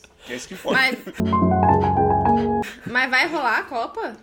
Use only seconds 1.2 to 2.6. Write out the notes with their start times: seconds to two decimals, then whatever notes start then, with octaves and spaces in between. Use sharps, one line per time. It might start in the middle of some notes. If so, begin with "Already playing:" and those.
Already playing: F#2 A3
1.33 C6
1.42 F#2
1.51 F#5
1.63 G#5
1.69 C#2 A5
1.84 G#5
1.97 C#2 G5
2.10 G#5
2.25 A#3 G#5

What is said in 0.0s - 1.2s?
Que é isso que importa. Mas,